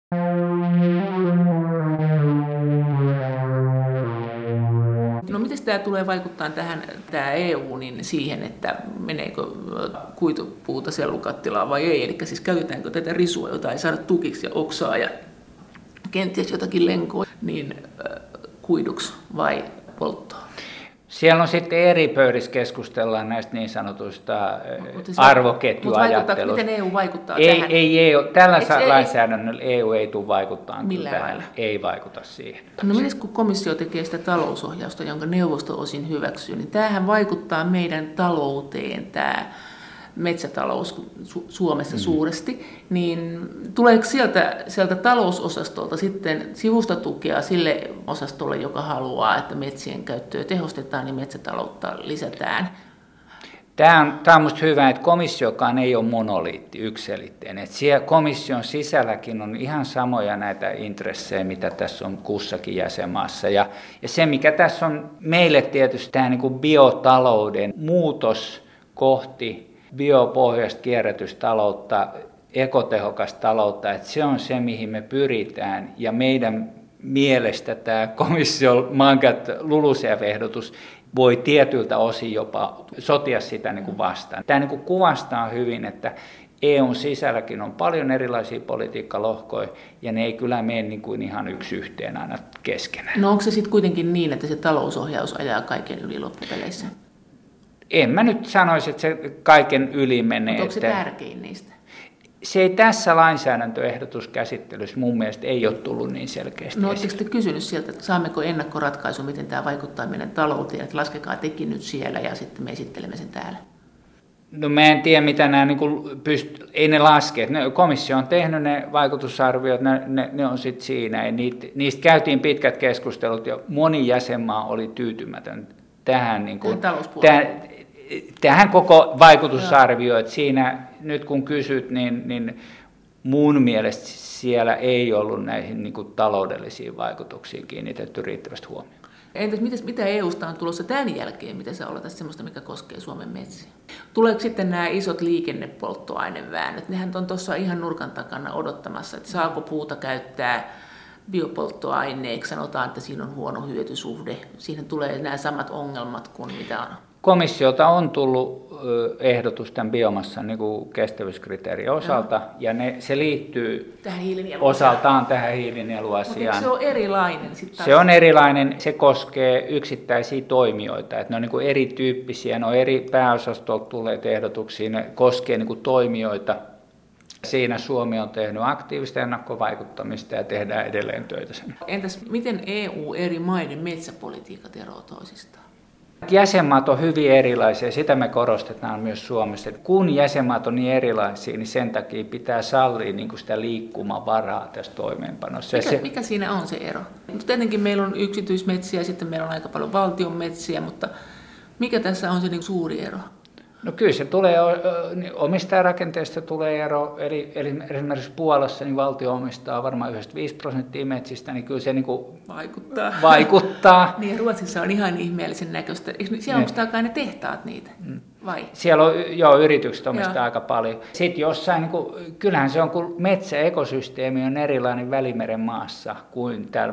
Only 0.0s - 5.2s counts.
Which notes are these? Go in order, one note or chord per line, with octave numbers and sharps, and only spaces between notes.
F3
G3
F#3
F3
E3
D#3
D#3
D3
C#3
C3
A#2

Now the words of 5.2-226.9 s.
No miten tämä tulee vaikuttaa tähän tämä EU niin siihen, että meneekö kuitupuuta sellukattilaan vai ei? Eli siis käytetäänkö tätä risua, jota ei saada tukiksi ja oksaa ja kenties jotakin lenkoa, niin äh, kuiduksi vai polttoon? Siellä on sitten eri pöydissä keskustellaan näistä niin sanotuista arvoketjuajatteluista. Miten EU vaikuttaa ei, tähän? Ei, EU, tällä Eikö lainsäädännöllä EU ei tule vaikuttaa tähän. Ei vaikuta siihen. No miten kun komissio tekee sitä talousohjausta, jonka neuvosto osin hyväksyy, niin tämähän vaikuttaa meidän talouteen tämä metsätalous Suomessa mm. suuresti, niin tuleeko sieltä, sieltä talousosastolta sitten sivusta tukea sille osastolle, joka haluaa, että metsien käyttöä tehostetaan ja metsätaloutta lisätään? Tämä on, tämä on minusta hyvä, että komissiokaan ei ole monoliitti, ykselitteinen. Että siellä komission sisälläkin on ihan samoja näitä intressejä, mitä tässä on kussakin jäsenmaassa. Ja, ja se, mikä tässä on meille tietysti tämä niin kuin biotalouden muutos kohti biopohjaista kierrätystaloutta, ekotehokasta taloutta, että se on se, mihin me pyritään. Ja meidän mielestä tämä komission maankäyttö LULUCF-ehdotus voi tietyltä osin jopa sotia sitä niin kuin vastaan. Tämä niin kuin kuvastaa hyvin, että EUn sisälläkin on paljon erilaisia politiikkalohkoja, ja ne ei kyllä mene niin kuin ihan yksi yhteen aina keskenään. No onko se sitten kuitenkin niin, että se talousohjaus ajaa kaiken yli loppupeleissä? En mä nyt sanoisi, että se kaiken yli menee. Mutta onko se tärkein niistä? Se ei tässä lainsäädäntöehdotuskäsittelyssä mun mielestä ei ole tullut niin selkeästi No oletteko te kysynyt sieltä, että saammeko ennakkoratkaisu, miten tämä vaikuttaa meidän talouteen, että laskekaa tekin nyt siellä ja sitten me esittelemme sen täällä? No mä en tiedä, mitä nämä niin pyst- ei ne laske. Ne, komissio on tehnyt ne vaikutusarviot, ne, ne, ne on sitten siinä. niitä, niistä käytiin pitkät keskustelut ja moni jäsenmaa oli tyytymätön tähän, niin kuin, tähän, tähän koko vaikutusarvioon, että siinä nyt kun kysyt, niin, niin mun mielestä siellä ei ollut näihin niin kuin, taloudellisiin vaikutuksiin kiinnitetty riittävästi huomioon. Entäs mitäs, mitä EUsta on tulossa tämän jälkeen, mitä sä oletat sellaista, mikä koskee Suomen metsiä? Tuleeko sitten nämä isot liikennepolttoaineväännöt? Nehän on tuossa ihan nurkan takana odottamassa, että saako puuta käyttää biopolttoaineeksi. Sanotaan, että siinä on huono hyötysuhde. Siihen tulee nämä samat ongelmat kuin mitä on Komissiota on tullut ehdotus tämän biomassan niin kuin kestävyyskriteerin osalta, no. ja ne, se liittyy tähän osaltaan tähän hiilinieluasiaan. Mutta se on erilainen? Sit taas? Se on erilainen, se koskee yksittäisiä toimijoita, että ne on niin kuin erityyppisiä, ne on eri pääosastolta tulleet ehdotuksia, ne koskee niin kuin toimijoita. Siinä Suomi on tehnyt aktiivista ennakkovaikuttamista ja tehdään edelleen töitä sen. Entäs miten EU eri maiden metsäpolitiikat eroavat toisistaan? Jäsenmaat on hyvin erilaisia, sitä me korostetaan myös Suomessa. Että kun jäsenmaat on niin erilaisia, niin sen takia pitää sallia niin kuin sitä liikkumavaraa tässä toimeenpanossa. Mikä, se, mikä siinä on se ero? Tietenkin meillä on yksityismetsiä ja sitten meillä on aika paljon valtion metsiä, mutta mikä tässä on se niin suuri ero? No kyllä se tulee, niin omistajarakenteesta tulee ero, eli, eli esimerkiksi Puolassa niin valtio omistaa varmaan 95 prosenttia metsistä, niin kyllä se niin kuin vaikuttaa. vaikuttaa. niin Ruotsissa on ihan ihmeellisen näköistä. Siellä omistaa ne tehtaat niitä? Mm. Vai? Siellä on jo yritykset omistaa joo. aika paljon. Sitten jossain, niin kuin, kyllähän se on, kun metsäekosysteemi on erilainen Välimeren maassa kuin täällä